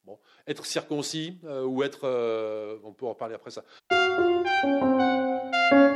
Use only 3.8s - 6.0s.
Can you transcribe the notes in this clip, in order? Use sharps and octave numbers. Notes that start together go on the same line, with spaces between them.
F#4 F5
F4
G5
C#4
C4
F#5
F5
C#4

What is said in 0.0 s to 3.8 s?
être circoncis euh, ou être, on peut en parler après ça,